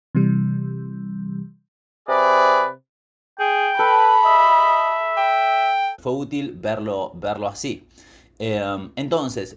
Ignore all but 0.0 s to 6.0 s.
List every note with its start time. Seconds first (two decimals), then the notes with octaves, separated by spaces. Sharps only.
0.15 C3 E3 G3
2.09 C3 G#4 B4 D5
3.40 G#4 G5
3.79 A4 B4 B5
4.25 D#5 E5
5.17 G5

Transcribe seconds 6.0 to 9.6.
fue útil verlo, verlo así. Em, entonces,